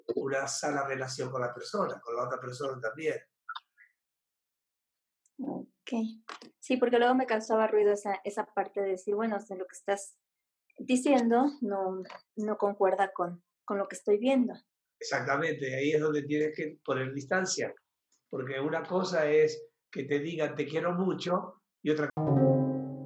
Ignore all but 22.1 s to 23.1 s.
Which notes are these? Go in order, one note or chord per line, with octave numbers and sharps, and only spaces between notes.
D#3
C#3
C4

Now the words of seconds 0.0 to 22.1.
una sana relación con la persona, con la otra persona también. Ok. Sí, porque luego me causaba ruido esa, esa parte de decir, bueno, lo que estás diciendo no, no concuerda con, con lo que estoy viendo. Exactamente, ahí es donde tienes que poner distancia, porque una cosa es que te digan te quiero mucho y otra